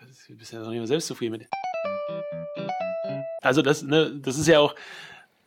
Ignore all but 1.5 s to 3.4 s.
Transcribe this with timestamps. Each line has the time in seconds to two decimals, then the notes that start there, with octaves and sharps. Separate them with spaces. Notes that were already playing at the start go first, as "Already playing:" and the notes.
1.53 G5
1.64 F#5
1.74 E5
1.84 G2 D5
2.09 E3 G3
2.32 E2
2.56 C#3 E3 G3
2.69 F#5
2.80 F#2 E5
3.04 C#3 G3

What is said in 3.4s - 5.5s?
Also das, ne, das ist ja auch,